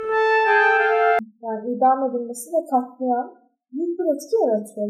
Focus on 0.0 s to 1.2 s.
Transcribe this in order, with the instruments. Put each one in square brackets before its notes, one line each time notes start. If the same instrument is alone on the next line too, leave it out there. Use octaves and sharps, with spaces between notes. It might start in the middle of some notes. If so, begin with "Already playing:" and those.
Already playing: [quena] A4
[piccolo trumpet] A5
[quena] G#4 [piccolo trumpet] G5
[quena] A4
[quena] A4 [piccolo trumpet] F5